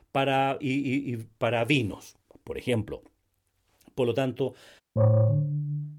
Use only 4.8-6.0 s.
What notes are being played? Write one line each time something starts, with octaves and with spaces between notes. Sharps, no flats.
A2 C5 C#5
D3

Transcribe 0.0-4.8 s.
para, y para vinos, por ejemplo. Por lo tanto,